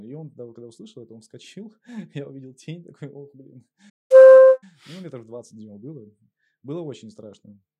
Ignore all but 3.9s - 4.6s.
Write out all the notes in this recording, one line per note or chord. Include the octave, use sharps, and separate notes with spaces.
C5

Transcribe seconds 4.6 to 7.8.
Ну, метров 20 днем было. Было очень страшно.